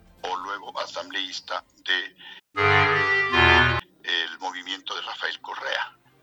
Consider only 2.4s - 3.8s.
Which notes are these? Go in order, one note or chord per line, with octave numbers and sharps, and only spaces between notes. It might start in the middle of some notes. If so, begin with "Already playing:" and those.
G2 D3 G#4
G4
E2 B2 F4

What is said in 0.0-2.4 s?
o luego asambleísta del